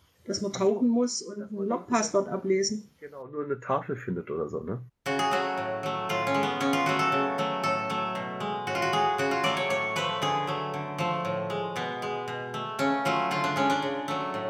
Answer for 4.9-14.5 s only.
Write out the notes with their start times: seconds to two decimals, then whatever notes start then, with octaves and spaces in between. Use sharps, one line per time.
5.06 C#3 F#4
5.19 G#4
5.31 F#3 A3 F#4
5.57 A2
5.83 F#3 A3
6.09 A2 F4
6.27 C#4
6.34 G#3
6.43 B3
6.60 C#3 C#4
6.73 F4
6.86 F#3 A3 F#4
6.99 A4
7.12 C#3
7.38 F#3 A3
7.64 A2 A4
7.90 F#3 A3
8.15 B2
8.40 G#3
8.67 A2 F#4
8.75 F4
8.82 F#4
8.93 G#3 G#4
9.18 C#3 F#4
9.31 F4
9.43 F#3 A3 D5
9.57 C#5
9.70 A2 C#5
9.96 F3 A3 B4
10.22 D3 G#4
10.47 F#3 A3
10.74 D3
10.98 F3 A3
11.25 A2
11.50 G#3
11.76 B2 B3
12.02 G#3
12.28 B2
12.54 A3
12.79 C#3 C#4
13.05 F#3 A3 F4
13.31 D3 F4
13.44 D4
13.56 G#3 C#4
13.70 D4
13.82 C#3
14.08 F#3 A3
14.34 A2